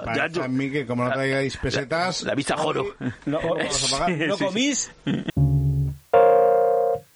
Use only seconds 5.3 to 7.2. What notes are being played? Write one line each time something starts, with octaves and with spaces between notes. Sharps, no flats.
D2 C#3
A#4 C5 C#5 F5